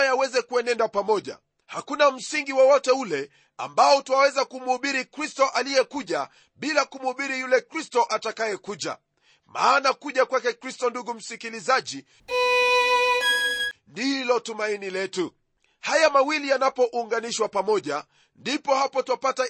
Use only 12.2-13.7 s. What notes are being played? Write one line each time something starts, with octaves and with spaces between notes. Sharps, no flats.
B4
G#6